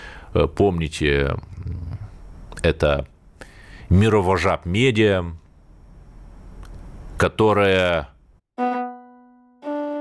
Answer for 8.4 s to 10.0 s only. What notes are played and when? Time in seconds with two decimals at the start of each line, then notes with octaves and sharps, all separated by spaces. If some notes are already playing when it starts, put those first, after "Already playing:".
8.59 B3
9.64 D4